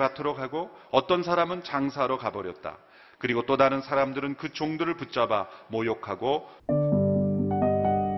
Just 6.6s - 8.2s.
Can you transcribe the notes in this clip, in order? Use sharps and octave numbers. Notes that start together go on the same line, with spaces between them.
D3 D5
G2
G3
G2
F#5
G2 D#5
G2 F#5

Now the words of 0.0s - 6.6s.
밭으로 가고 어떤 사람은 장사로 가버렸다. 그리고 또 다른 사람들은 그 종들을 붙잡아 모욕하고